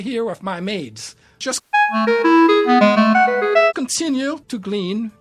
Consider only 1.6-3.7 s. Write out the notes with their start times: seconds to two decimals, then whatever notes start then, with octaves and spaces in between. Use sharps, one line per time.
1.74 G#5
1.91 A3
2.07 A#4
2.24 E4
2.48 G#4
2.67 B3
2.81 G#3
2.96 A3
3.15 F#5
3.27 B4
3.41 G#4
3.55 E5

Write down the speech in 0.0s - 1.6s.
here with my maids. Just